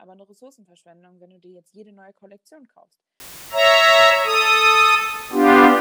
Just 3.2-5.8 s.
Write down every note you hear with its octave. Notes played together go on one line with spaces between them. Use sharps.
C#5 E5 A#5
A4 D#6
B3 D4 F4 G4